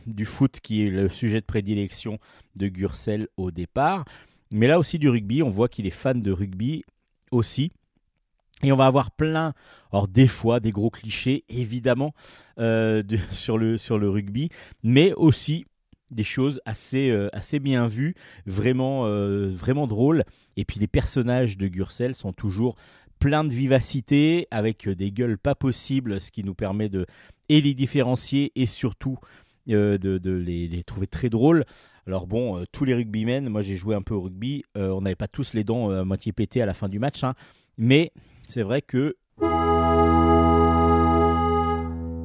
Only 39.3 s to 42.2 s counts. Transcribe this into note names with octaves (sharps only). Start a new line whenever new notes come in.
E2 E4 G#4